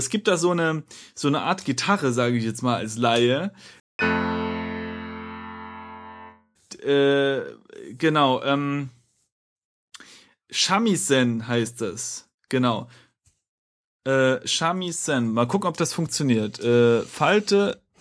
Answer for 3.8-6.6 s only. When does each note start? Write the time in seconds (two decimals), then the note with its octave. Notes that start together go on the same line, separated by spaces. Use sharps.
3.99 F2 A3 F#6 A6 D#7